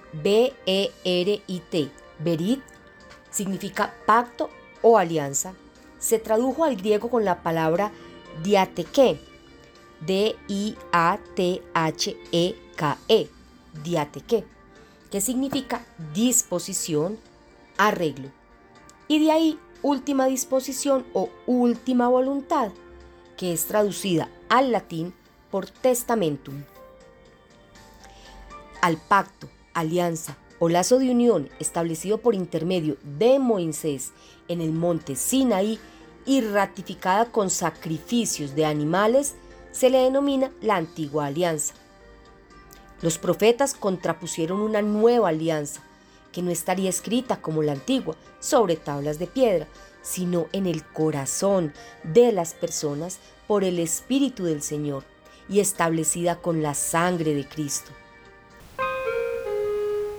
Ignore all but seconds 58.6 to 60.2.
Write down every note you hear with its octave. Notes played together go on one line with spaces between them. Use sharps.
C5 C6 D#6
A#4
G#4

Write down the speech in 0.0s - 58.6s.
B-E-R-I-T, berit, significa pacto o alianza. Se tradujo al griego con la palabra diateke, D-I-A-T-H-E-K-E, diateke, que significa disposición, arreglo. Y de ahí última disposición o última voluntad, que es traducida al latín por testamentum al pacto, alianza o lazo de unión establecido por intermedio de Moisés en el monte Sinaí y ratificada con sacrificios de animales, se le denomina la antigua alianza. Los profetas contrapusieron una nueva alianza, que no estaría escrita como la antigua, sobre tablas de piedra, sino en el corazón de las personas por el Espíritu del Señor y establecida con la sangre de Cristo.